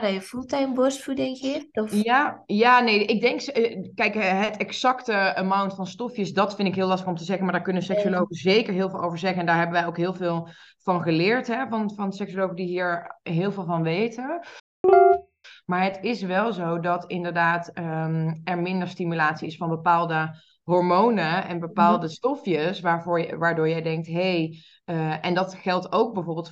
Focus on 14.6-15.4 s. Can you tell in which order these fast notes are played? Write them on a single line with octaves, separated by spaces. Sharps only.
F#4 G4 F5